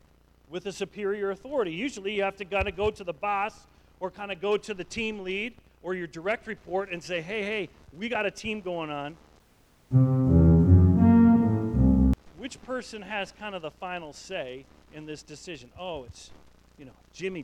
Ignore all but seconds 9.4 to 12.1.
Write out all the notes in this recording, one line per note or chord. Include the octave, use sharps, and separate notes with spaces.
C3
E2
F#2
A#3
A2
C2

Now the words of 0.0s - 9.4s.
with a superior authority. Usually, you have to kind of go to the boss or kind of go to the team lead or your direct report and say, hey, hey, we got a team going on.